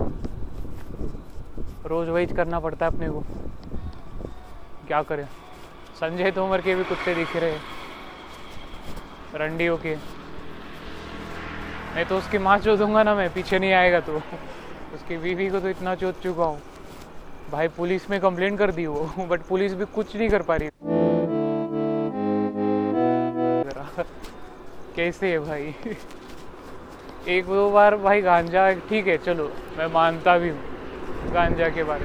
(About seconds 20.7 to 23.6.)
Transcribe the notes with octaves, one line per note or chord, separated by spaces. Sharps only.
F2 E3 A3 D4
D3 A3 E4
D3 A3 E4
G#2 G#3 C4
G#2 G#3 C4
B2 B3 E4
B2 B3 E4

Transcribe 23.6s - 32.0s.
जरा। कैसे है भाई? एक दो बार भाई गांजा, ठीक है, चलो, मैं मानता भी हूँ गांजा के बारे